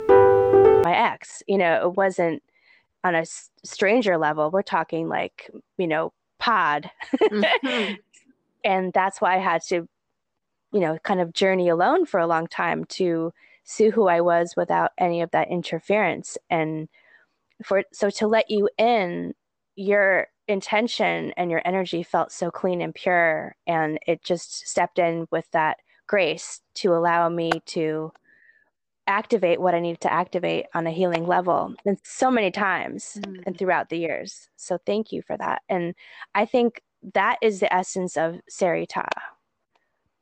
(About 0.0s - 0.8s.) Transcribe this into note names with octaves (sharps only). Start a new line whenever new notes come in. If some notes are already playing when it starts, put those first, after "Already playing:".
Already playing: A4
G4 B4
G4
A4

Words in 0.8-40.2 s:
my ex. You know, it wasn't on a stranger level. We're talking like, you know, pod. Mm-hmm. and that's why I had to, you know, kind of journey alone for a long time to see who I was without any of that interference. And for so to let you in, your intention and your energy felt so clean and pure, and it just stepped in with that grace to allow me to activate what I needed to activate on a healing level and so many times mm. and throughout the years. So thank you for that. And I think that is the essence of Sarita